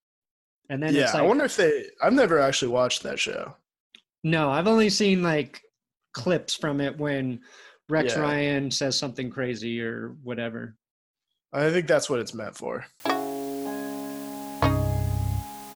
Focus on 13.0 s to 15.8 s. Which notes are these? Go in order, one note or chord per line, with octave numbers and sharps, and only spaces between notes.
C#3 E4 F#4
G#3 G#5
C2 G2 C3 C#4 D#4 G#4 D#5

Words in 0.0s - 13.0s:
And then yeah, it's like, I wonder if they. I've never actually watched that show. no, I've only seen like clips from it when Rex Yeah. Ryan says something crazy or whatever. I think that's what it's meant for.